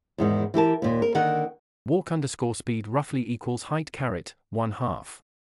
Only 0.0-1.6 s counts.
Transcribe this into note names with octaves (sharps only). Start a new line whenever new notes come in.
E2 G#2 D#3
E3 G4 A#4 A5
D#2 A#2
A#4
D3 D#3 A#4 F#5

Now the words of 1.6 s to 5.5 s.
Walk underscore speed roughly equals height caret 1 half.